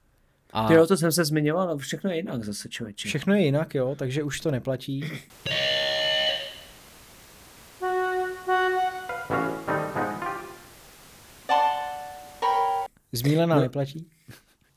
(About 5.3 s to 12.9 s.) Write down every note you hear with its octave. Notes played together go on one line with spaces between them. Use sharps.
C#5 D#5
F#4
F#4
F#5
B4 F5
A1 E3 B3 C#4 F#4 F5
D#3 G3 A3 C4 D#4
F3 G#3 B3 D#4
F4 G4
D5 F#5 A5 C6
A#4 C#5 G5 B5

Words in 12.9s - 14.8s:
Zmílená no, neplatí?